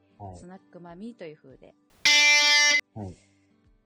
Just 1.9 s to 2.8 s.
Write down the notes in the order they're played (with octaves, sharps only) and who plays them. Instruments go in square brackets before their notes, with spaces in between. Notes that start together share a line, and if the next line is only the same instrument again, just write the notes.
[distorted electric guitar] D4